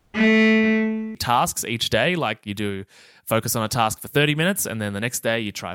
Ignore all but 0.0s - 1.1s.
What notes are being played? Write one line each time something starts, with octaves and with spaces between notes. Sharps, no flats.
A3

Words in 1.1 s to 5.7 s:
tasks each day, like you do focus on a task for 30 minutes and then the next day you try